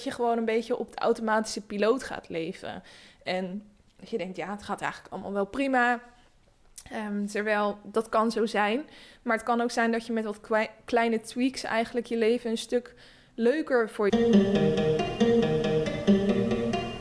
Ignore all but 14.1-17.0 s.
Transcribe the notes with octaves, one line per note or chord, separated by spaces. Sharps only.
A#3
G3
D#3
D#3
F4
A#3
D#3
D#3
D4
G3
A#2
A#2
F4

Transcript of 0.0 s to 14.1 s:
je gewoon een beetje op de automatische piloot gaat leven. En dat je denkt, ja, het gaat eigenlijk allemaal wel prima. Um, terwijl dat kan zo zijn. Maar het kan ook zijn dat je met wat kleine tweaks eigenlijk je leven een stuk leuker voor